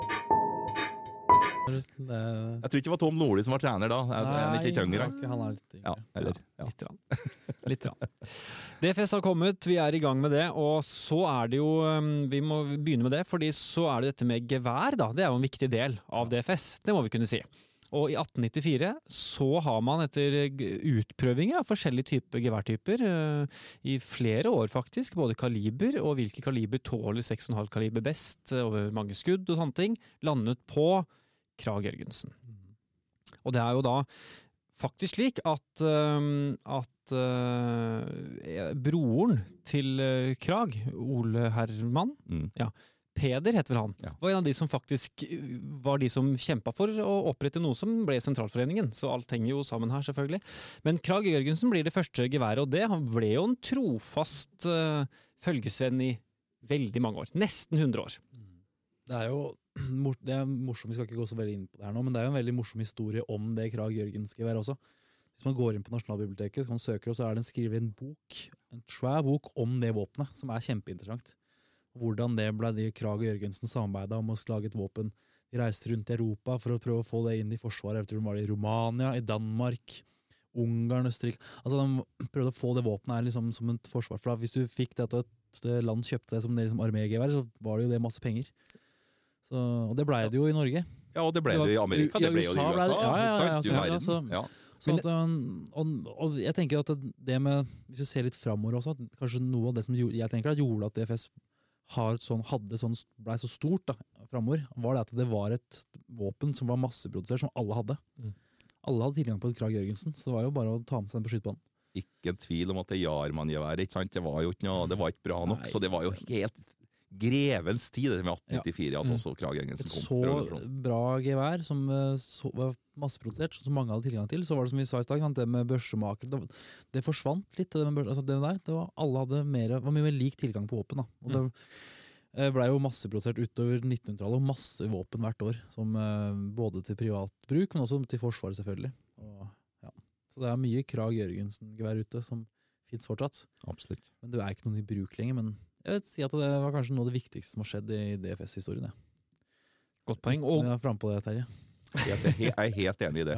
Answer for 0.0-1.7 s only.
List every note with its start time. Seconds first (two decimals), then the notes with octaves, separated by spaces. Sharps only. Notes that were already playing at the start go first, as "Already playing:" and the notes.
Already playing: A#5
0.31 A5
1.29 B5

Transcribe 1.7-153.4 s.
Det, det, Jeg tror ikke det var Tom Nordli som var trener da. Er er han ikke litt yngre? er han er litt yngre. Ja, eller, ja. Litt. Rann. Litt rann. DFS har kommet, vi er i gang med det. Og så er det jo um, Vi må begynne med det, fordi så er det dette med gevær, da. Det er jo en viktig del av DFS. Det må vi kunne si. Og i 1894 så har man etter utprøvinger av forskjellige typer geværtyper, eh, i flere år faktisk, både kaliber og hvilke kaliber tåler 6,5 kaliber best eh, over mange skudd og sånne ting, landet på Krag Jørgensen. Og det er jo da faktisk slik at, at øh, broren til Krag, Ole Herman, Mm. Peder heter vel han, Ja. var en av de som faktisk øh, var de som kjempa for å opprette noe som ble Sentralforeningen. Så alt henger jo sammen her, selvfølgelig. Men Krag Jørgensen blir det første geværet, og det han ble jo en trofast uh, følgesvenn i veldig mange år. Nesten 100 år. Det er jo det er morsomt, Vi skal ikke gå så veldig inn på det her nå, men det er jo en veldig morsom historie om det Krag Jørgens-geværet også. Hvis man går inn på Nasjonalbiblioteket, så man søker opp, så er det skrevet en bok, en svær bok om det våpenet, som er kjempeinteressant. Hvordan det ble de Krag og Jørgensen samarbeida om å lage et våpen. De reiste rundt i Europa for å prøve å få det inn i forsvaret. Jeg tror de var i Romania, i Danmark, Ungarn, Østerrike Altså De prøvde å få det våpenet her liksom som et forsvar. For da, Hvis du fikk det at et land kjøpte det som det liksom armégevær, så var det jo det masse penger. Så, og det blei det jo i Norge. Ja, og det ble Det var- det i Amerika. ja, Det ble jo i USA ble det- ja, ja, ja, ja, Ja. Så at, um, og, og jeg tenker at det- med Hvis du ser litt framover også, at kanskje noe av det som jeg tenker at gjorde at DFS har sånn, hadde sånn, ble så stort da, framover, var det at det var et våpen som var masseprodusert, som alle hadde. Mm. Alle hadde tilgang på et Krag Jørgensen, så det var jo bare å ta med seg den på skytebanen. Ikke en tvil om at det Jarmann-geværet ikke sant? Det var jo ikke noe, det var ikke bra nok. Nei. Så det var jo helt grevens tid, det med 1894, at Mm. også Krag-Jørgensen Et kom. så fra bra gevær som eh, så, var masseprodusert, som mange hadde tilgang til. Så var det som vi sa i stad, det med børsemaker det, det forsvant litt. Det, med børs, altså det der, det var, alle hadde mer, var mye mer lik tilgang på våpen. Da. Og det eh, blei jo masseprodusert utover 1900-tallet, og masse våpen hvert år. Som, eh, både til privat bruk, men også til Forsvaret, selvfølgelig. Og, ja. Så det er mye Krag Jørgensen-gevær ute som fins fortsatt. Absolutt. Men det er ikke noen i bruk lenger. Men jeg vil si at det var kanskje noe av det viktigste som har skjedd i DFS-historien. ja. Godt poeng. Og, Jeg er framme på det, Terje. Jeg er helt enig i det.